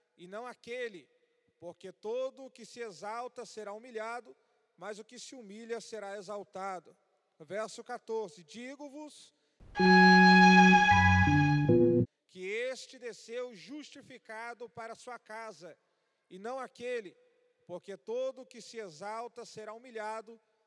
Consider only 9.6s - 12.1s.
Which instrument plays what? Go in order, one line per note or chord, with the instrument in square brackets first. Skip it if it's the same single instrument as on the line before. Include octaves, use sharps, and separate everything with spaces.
[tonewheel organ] F#3 [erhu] G#5
[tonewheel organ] F#2 B5
D3
A#2 F3 B3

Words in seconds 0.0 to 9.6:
e não aquele porque todo o que se exalta será humilhado, mas o que se humilha será exaltado. Verso 14: Digo-vos